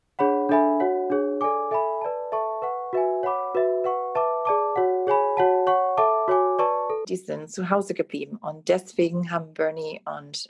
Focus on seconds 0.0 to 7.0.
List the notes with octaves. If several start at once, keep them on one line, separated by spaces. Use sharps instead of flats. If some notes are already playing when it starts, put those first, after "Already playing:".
D4 G#4 C#5 F#5 B5
D4 A4 E5 G#5 B5
F#4 C#5 F#5
D4 G#4 C#5
A4 D5 G#5 D6
A4 E5 G#5 B5
B4 D5 A5
A4 E5 A5 C#6
B4 F#5 C#6
F#4 B4 E5 G#5
C#5 F#5 B5 D6
F#4 B4 E5
B4 F#5 C#6
B4 E5 A5 D6
G#4 D5 A5 D6
F#4 C#5 F#5
G#4 C#5 G#5 B5
F#4 C#5 F#5 A5
C#5 F#5 C#6
A4 E5 A5 D6
F#4 C#5 G#5 D6
B4 D5 A5 C#6
A4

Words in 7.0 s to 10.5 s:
die sind zu Hause geblieben. Und deswegen haben Bernie und